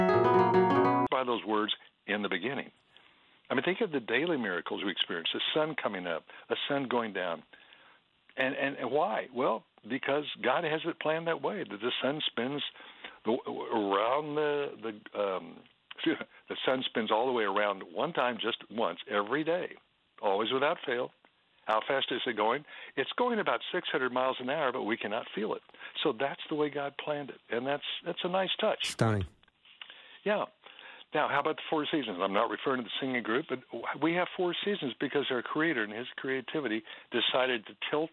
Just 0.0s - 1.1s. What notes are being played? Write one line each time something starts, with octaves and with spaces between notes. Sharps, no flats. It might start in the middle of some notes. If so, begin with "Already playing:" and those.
Already playing: F#3 E5
A#2 G#4
B3
F#3 A#3
F#3 A#3
C#4
B2
B3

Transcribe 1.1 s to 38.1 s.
by those words in the beginning. I mean, think of the daily miracles we experience: the sun coming up, a sun going down and, and and why? Well, because God has it planned that way that the sun spins the, around the the um, the sun spins all the way around one time, just once every day, always without fail. How fast is it going? It's going about 600 miles an hour, but we cannot feel it. So that's the way God planned it, and that's that's a nice touch. Stunning. Yeah. Now, how about the four seasons? I'm not referring to the singing group, but we have four seasons because our Creator, and His creativity, decided to tilt